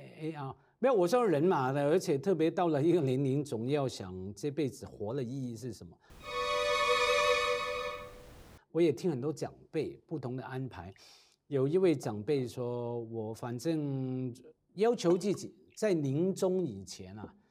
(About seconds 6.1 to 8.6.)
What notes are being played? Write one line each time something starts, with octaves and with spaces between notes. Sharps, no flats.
B4 D5 C#6 D#6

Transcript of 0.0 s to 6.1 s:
哎啊，没有，我说人嘛的，而且特别到了一个年龄，总要想这辈子活的意义是什么。